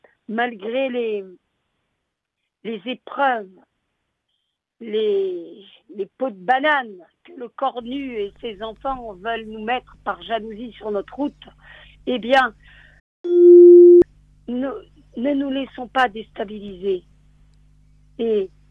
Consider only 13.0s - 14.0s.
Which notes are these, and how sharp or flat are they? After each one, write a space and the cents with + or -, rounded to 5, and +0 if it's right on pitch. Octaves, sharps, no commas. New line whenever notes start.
F4 +5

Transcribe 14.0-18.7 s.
ne, ne nous laissons pas déstabiliser. Et